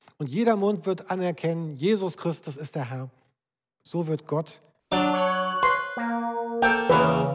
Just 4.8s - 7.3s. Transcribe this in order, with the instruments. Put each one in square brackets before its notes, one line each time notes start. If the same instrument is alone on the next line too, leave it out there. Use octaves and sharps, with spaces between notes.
[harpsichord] F#3 D6 [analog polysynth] D4
[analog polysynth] C#5 F#6
[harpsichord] B4 [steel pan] C6
[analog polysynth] A#3
[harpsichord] A#3 A4 [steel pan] G5
[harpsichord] E2 E3 A#3 [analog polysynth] C#3 [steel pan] B4